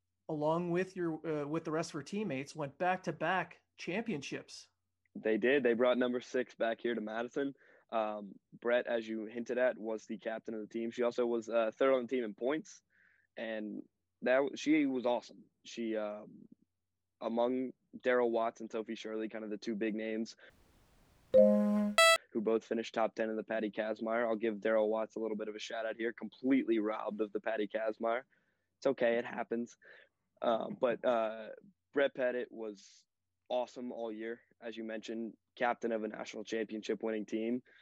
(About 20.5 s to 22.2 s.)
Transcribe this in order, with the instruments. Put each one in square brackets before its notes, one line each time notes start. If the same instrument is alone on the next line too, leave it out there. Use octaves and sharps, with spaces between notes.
[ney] G#3 [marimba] C5 D#5
[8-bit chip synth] E5